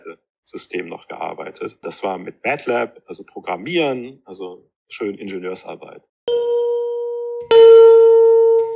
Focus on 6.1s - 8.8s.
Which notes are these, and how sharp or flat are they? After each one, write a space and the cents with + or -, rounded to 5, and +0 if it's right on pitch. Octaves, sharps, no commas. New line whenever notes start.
A#4 +35
A#4 -40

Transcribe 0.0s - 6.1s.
Auswertesystem noch gearbeitet. Das war mit MATLAB, also Programmieren, also schön Ingenieursarbeit.